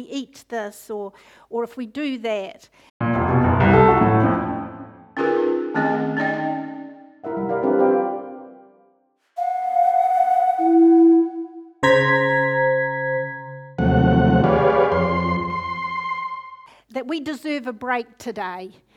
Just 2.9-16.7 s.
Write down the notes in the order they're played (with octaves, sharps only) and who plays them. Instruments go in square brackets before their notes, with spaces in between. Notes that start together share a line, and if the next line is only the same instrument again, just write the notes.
[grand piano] A#2
F1
B2
F#1
C2
A4
F#4
A2
F2
[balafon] C#4 D#4 F4 G#4 A#4 B4
D#3 A3 C4 C#4 G#4 D#5
C#4 D#4 D5 D#5 G5
[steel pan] E4 A#4 E5 F#5
G3
A#4 D5 F5
C4 D4 E4 G4 A4 B4
F4 G4 C5 D5 F5 G5
[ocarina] F5 [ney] F#5
[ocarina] E4
[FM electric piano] C#3 C5 A#5 G#6 B6
[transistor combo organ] D#2 C3 F3 F#3 A3 F#5
G4 G#4 B4 C#5 D5 F5
F2 C6
C6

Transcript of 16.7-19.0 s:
that we deserve a break today,